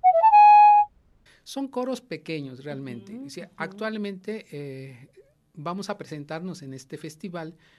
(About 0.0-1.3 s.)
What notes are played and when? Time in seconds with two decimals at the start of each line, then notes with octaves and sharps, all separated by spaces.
0.04 F#5
0.13 E5
0.22 A5
0.32 G#5